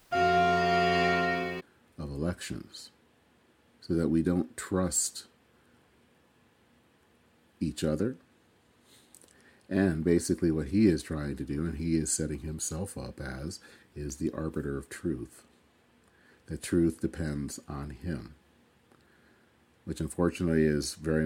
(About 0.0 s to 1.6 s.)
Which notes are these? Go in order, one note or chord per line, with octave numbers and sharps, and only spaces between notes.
F2 C4 F#4 F5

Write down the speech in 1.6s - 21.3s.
of elections, so that we don't trust each other. And basically, what he is trying to do, and he is setting himself up as, is the arbiter of truth. The truth depends on him which unfortunately is very